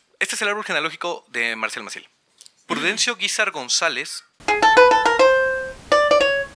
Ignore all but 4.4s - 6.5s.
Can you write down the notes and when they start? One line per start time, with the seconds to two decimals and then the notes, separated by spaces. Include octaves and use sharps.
4.48 G#4
4.62 A4
4.77 B4
4.91 A4
5.06 A#4
5.19 C5
5.92 D5
6.11 D5
6.21 C#5